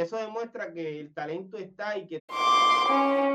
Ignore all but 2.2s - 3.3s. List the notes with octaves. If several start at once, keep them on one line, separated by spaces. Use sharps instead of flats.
C6 D6
C#4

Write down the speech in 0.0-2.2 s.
y eso demuestra que el talento está y que